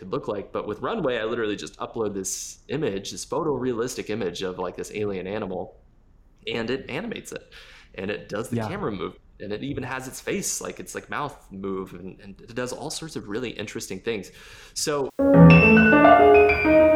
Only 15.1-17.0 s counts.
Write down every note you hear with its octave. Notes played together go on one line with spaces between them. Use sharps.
C#4
E2
E7
A3
F#6
D4
F5
G#4
D#7
D7
D#4
D#4